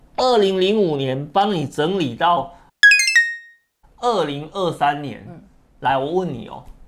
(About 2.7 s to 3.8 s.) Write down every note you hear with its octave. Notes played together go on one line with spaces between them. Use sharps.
G#6
D#7
C7
E7
A#6